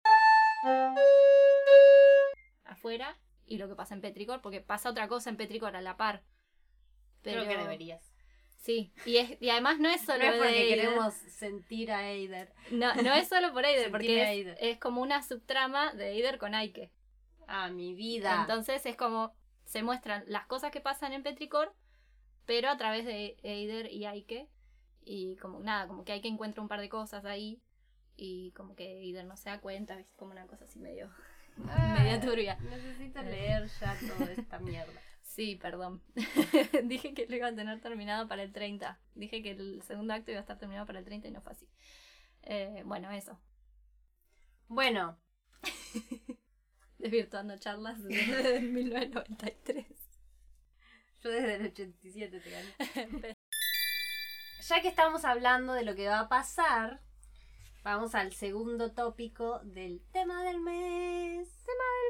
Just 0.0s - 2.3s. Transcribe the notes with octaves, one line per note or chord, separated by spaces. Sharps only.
A5
C4
C#5
C#5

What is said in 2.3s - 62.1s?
afuera y lo que pasa en Petricor, porque pasa otra cosa en Petricor a la par. Pero Creo que deberías. Sí, y, es, y además no es No solo es de porque queremos sentir a Eider. No, no es solo por Eider, porque es, Eider. es como una subtrama de Eider con Aike. Ah, mi vida. Entonces es como se muestran las cosas que pasan en Petricor, pero a través de Eider y Aike. Y como nada, como que Aike encuentra un par de cosas ahí. Y como que Eider no se da cuenta, ¿viste? Como una cosa así medio, media turbia. Necesito leer ya toda esta mierda. Sí, perdón. Dije que lo iba a tener terminado para el 30. Dije que el segundo acto iba a estar terminado para el 30 y no fue así. Eh, bueno, eso. Bueno, Desvirtuando charlas desde 1993. yo desde el 87 te gané. Ya que estamos hablando de lo que va a pasar, vamos al segundo tópico del tema del mes.